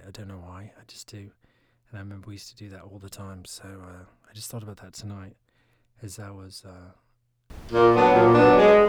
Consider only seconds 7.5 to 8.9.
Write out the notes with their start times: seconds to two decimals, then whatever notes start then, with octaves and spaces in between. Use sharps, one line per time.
7.72 A#2
7.93 F#3 B3 D4
8.15 A#2
8.35 F#3 B3 D4
8.57 G#3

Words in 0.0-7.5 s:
I don't know why, I just do. And I remember we used to do that all the time. So uh, I just thought about that tonight as I was uh,